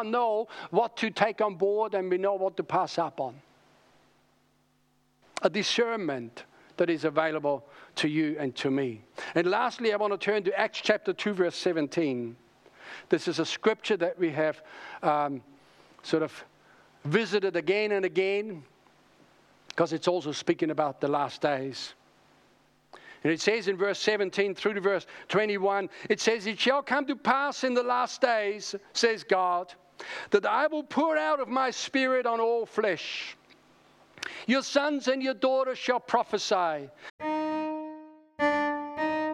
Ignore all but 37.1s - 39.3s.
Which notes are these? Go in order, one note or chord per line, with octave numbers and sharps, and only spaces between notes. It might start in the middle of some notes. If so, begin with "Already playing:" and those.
D#4
D4
D#4